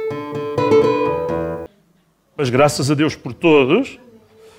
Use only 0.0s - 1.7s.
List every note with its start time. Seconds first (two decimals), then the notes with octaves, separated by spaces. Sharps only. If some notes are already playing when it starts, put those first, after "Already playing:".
Already playing: A4
0.10 D3
0.35 D3
0.58 D3 B4
0.71 A4
0.81 D3 B4
1.05 E2
1.29 E2